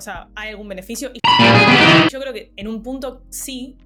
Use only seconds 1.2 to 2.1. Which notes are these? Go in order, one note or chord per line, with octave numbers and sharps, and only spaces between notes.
A#5 B5
A#2 G3
G#4
B3 G4
E3 D#4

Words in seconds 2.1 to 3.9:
yo creo que en un punto sí,